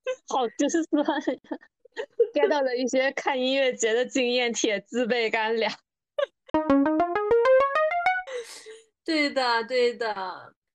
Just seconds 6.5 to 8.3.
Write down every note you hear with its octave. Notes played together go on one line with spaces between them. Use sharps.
D#4
C#4
D#4
F4
G#4
A#4
C5
C#5
D#5
F5
F#5